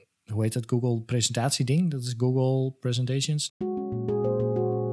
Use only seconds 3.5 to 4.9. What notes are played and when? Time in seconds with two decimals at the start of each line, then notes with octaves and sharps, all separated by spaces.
3.61 G#3 F#4
3.77 C#4
3.92 A#2
4.08 G#3 G#4
4.24 A#2 C5
4.40 A#2 G#4
4.55 G#3 F#4
4.72 C#4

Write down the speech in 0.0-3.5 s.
hoe heet dat? Google presentatieding? Dat is Google Presentations?